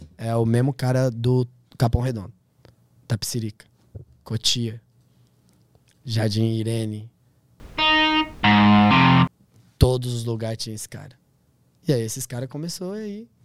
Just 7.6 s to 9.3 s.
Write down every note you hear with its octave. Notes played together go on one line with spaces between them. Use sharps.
D#4
G#2
F2 C3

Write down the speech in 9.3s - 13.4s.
Todos os lugares tinha esse cara. E aí esses caras começou a ir